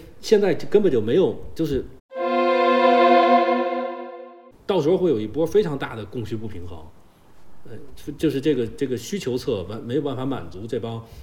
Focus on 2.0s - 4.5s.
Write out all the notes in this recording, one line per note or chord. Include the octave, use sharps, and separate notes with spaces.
B3 F4 C5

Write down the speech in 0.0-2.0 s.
现在根本就没有，就是